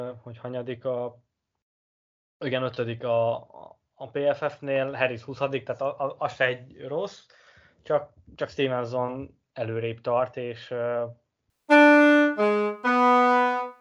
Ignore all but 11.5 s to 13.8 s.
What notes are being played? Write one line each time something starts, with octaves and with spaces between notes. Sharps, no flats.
D4
G#3
B3